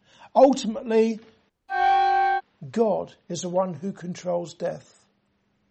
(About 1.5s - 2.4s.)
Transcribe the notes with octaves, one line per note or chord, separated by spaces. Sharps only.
F#4 G5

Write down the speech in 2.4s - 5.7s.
God is the one who controls death.